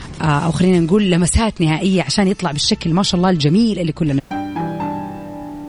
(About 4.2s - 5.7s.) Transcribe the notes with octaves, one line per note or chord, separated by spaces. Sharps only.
G2 G5
E3 G3 G#5
G2 A5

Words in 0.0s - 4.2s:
آه، أو خلينا نقول لمسات نهائية عشان يطلع بالشكل ما شاء الله الجميل اللي كلنا